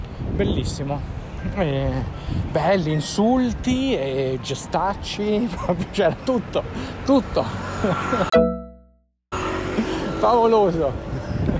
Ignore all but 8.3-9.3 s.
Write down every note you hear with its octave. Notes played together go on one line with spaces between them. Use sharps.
B1 A#3 B4 E5 E6